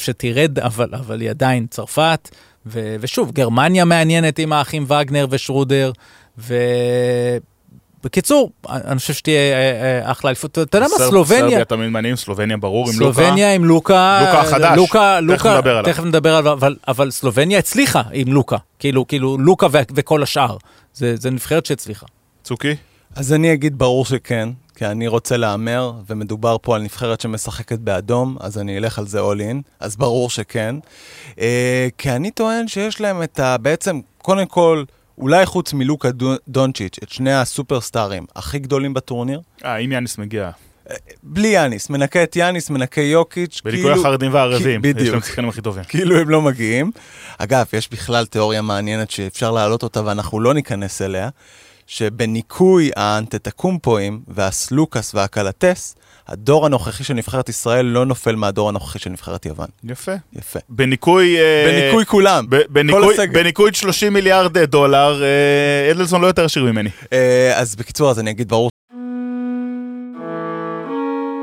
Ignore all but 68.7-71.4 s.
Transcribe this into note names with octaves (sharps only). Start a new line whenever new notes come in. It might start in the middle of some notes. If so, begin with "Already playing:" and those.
B3
E3 A3
C#4 A#4